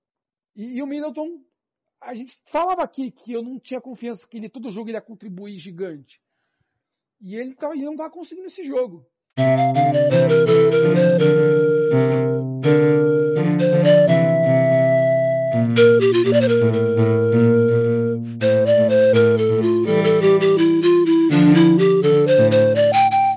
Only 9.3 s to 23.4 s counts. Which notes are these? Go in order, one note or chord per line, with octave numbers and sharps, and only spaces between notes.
C3 E5
F5
D3 F5
D5
C3 E3 C5
A#4
C3 E3 A4
A#4
D3 F3
C5
D3 A#4
C3
D3 A#4
D3 F3
C5
D3 F3
D5
C3 E3 E5
C3
A#2
A#4
G4
F4
A#2 G4
D5
C5
A#4
A2
A#4
A2
A#2
A#2
A2 C5
D5
A2
C5
A2 A#4
A4
A2
F4
E3 G3 A4
A4
G4
G4
E4
F4
E4
D3 F3 D4
E4
G4
D3 A4
C5
A2
C5
D5
G5
G5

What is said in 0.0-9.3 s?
E, e, o Middleton, a gente falava aqui que eu não tinha confiança que ele todo jogo ele ia contribuir gigante. E ele, tá, ele não tá conseguindo esse jogo.